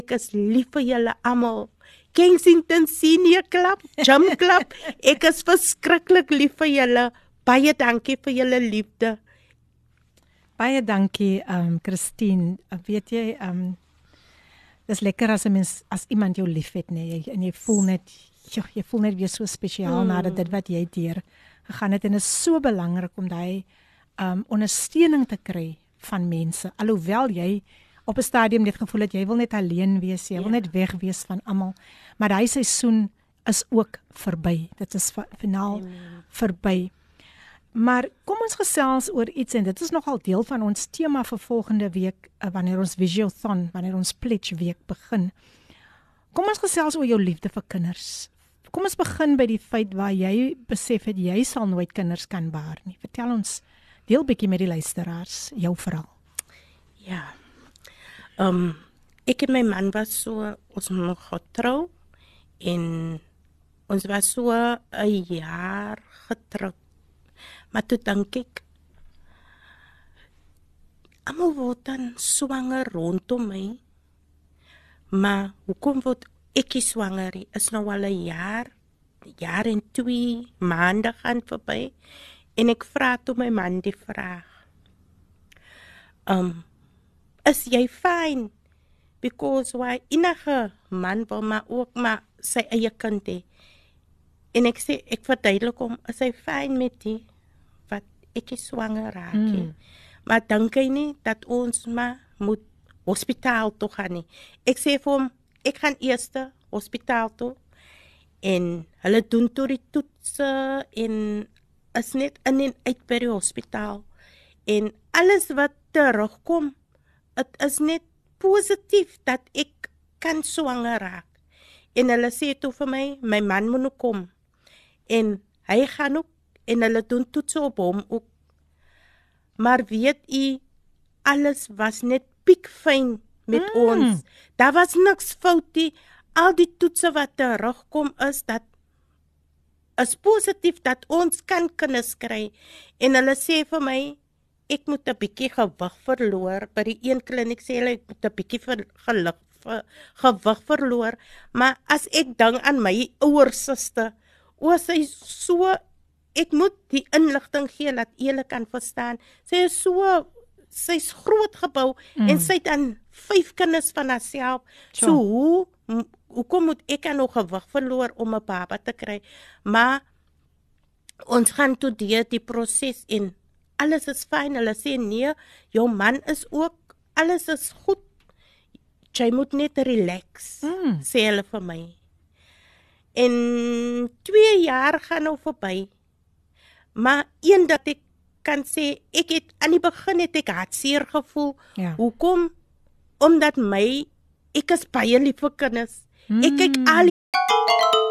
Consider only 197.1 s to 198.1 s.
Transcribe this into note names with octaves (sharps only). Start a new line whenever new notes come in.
F#5 G5 C#6 F#6
A4 A#4 G#5 B5 D6 C7
E5 F5 A#5 C#6 F#7
E5 C6 E6
A4 D#6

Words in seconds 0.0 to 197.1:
ek is lief vir julle almal. Kensington Senior Club, Gym Club. Ek is verskriklik lief vir julle. Baie dankie vir julle liefde. Baie dankie, ehm um, Christine. Weet jy, ehm um, dis lekker as 'n mens as iemand jou liefhet, nee, en jy voel net jy, jy voel net weer so spesiaal mm. nadat dit wat jy deur gegaan het en dit is so belangrik om daai ehm um, ondersteuning te kry van mense. Alhoewel jy op 'n stadium net gevoel het jy wil net alleen wees, jy ja. wil net weg wees van almal. Maar daai seisoen is ook verby. Dit is finaal verby. Maar kom ons gesels oor iets en dit is nogal deel van ons tema vir volgende week uh, wanneer ons Visiothon, wanneer ons pledge week begin. Kom ons gesels oor jou liefde vir kinders. Kom ons begin by die feit waar jy besef het jy sal nooit kinders kan baar nie. Vertel ons deel bietjie met die luisteraars jou verhaal. Ja. Ehm um, ek en my man was so ons nog getrou en ons was so 'n jaar getroud. Maar toe dink ek almal word dan swanger rondom my. Maar hoekom word ek swanger? Is nou al 'n jaar, jaar en 2 maande gaan verby en ek vra toe my man die vraag. Um is jy fyn? Because why enige man wil maar ook maar sy eie kind hê. En ek sê ek verduidelik hom, is hy fyn met die wat ek is swanger raak. Mm. Maar dink hy nie dat ons maar moet hospitaal toe gaan nie. Ek sê vir hom, ek gaan eers hospitaal toe en hulle doen toe die toetse en is net in en uit by die hospitaal. En alles wat terugkom dit is net positief dat ek kan swanger raak. En hulle sê toe vir my my man moet nou kom. En hy gaan ook en hulle doen toetse op hom ook. Maar weet u alles was net piekfyn met mm. ons. Daar was niks fout nie. Al die toetse wat terugkom is dat is positief dat ons kan kinders kry en hulle sê vir my ek moet 'n bietjie gewig verloor by die een kliniek sê hulle ek moet 'n bietjie vir geluk vir gewig verloor. Maar as ek dink aan my ouer suster o sy so ek moet die inligting gee dat jy kan verstaan. Sy is so sy's groot gebou mm. en sy het dan vyf kinders van haarself. So hoe hoekom moet ek nog gewig verloor om 'n baba te kry maar ons gaan toe deur die proses in alles is fyn hulle sê nee jou man is ook alles is goed jy moet net relax mm. sê hulle vir my en 2 jaar gaan nou verby maar eendag ek kan sê ek het aan die begin het ek hartseer gevoel. Ja. Hoekom? Omdat my ek is baie lief vir kinders. Mm. Ek kyk al